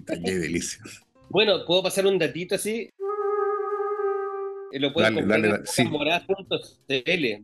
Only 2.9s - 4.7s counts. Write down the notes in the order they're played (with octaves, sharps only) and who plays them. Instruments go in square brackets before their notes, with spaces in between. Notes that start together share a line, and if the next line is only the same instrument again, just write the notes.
[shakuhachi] G4
G#4
G4
G#4
G4
G#4
G4
G#4
G4
G#4
G4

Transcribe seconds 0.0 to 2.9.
Qué delicia. Bueno, puedo pasar un datito así.